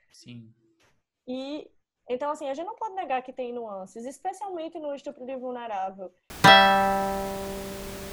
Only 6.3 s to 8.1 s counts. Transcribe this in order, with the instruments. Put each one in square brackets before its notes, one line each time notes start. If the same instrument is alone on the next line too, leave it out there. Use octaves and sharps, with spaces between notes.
[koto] G3 E5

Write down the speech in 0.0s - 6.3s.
Sim. E então, assim, a gente não pode negar que tem nuances, especialmente no estupro de vulnerável.